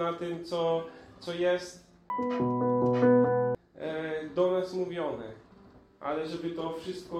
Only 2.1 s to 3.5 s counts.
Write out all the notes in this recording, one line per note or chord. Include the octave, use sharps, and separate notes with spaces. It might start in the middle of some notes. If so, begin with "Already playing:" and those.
Already playing: B5
B3
B2
B3
B2
B3
B3